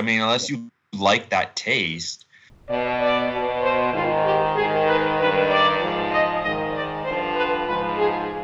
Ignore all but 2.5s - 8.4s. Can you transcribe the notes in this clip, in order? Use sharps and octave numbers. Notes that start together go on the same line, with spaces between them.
B2 D5
D5
B2
C5
G#2 D#3 F4
G4
G#2 D#3 G#4
B4
G2 D#3 B4
D5
G#2 F3
D#5
G#2 D#3 D#5
D5
G2 D3 F3 C5
B4
G#2 F3 B4
G#4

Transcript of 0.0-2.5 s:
mean, unless you like that taste,